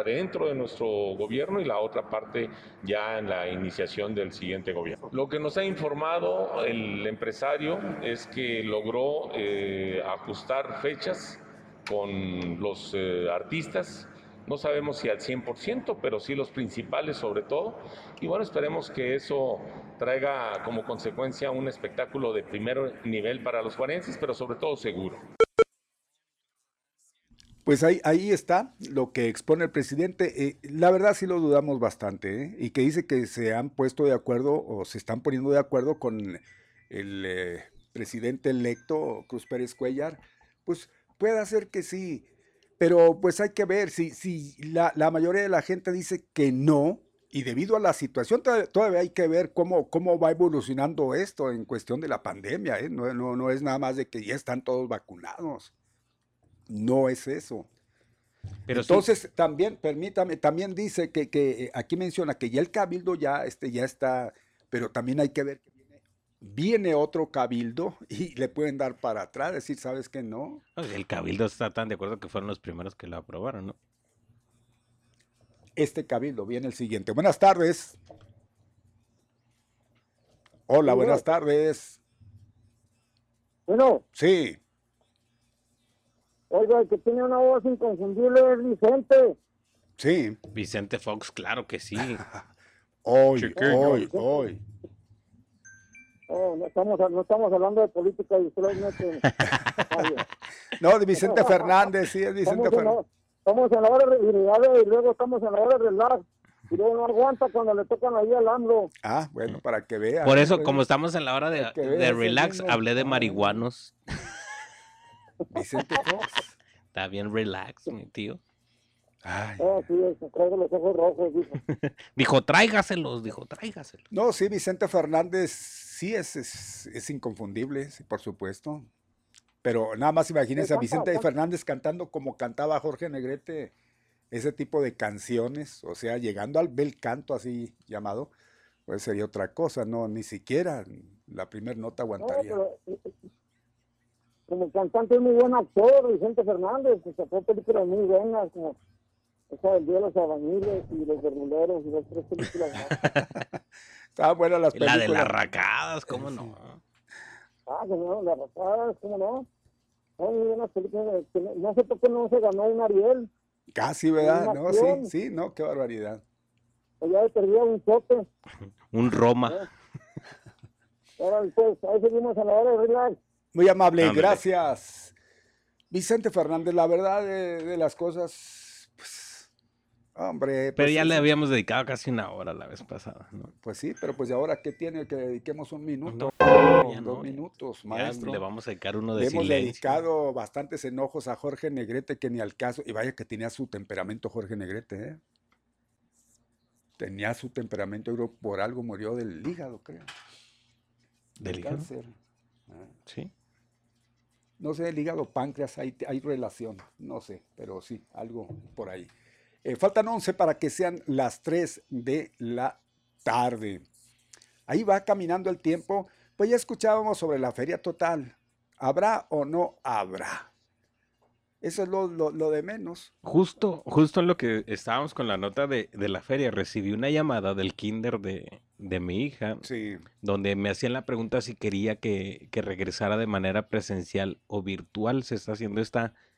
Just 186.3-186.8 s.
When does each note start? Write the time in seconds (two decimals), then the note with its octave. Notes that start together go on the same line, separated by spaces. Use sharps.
186.40 D2 C#3 E3 C5
186.47 B4
186.54 A#4
186.62 B4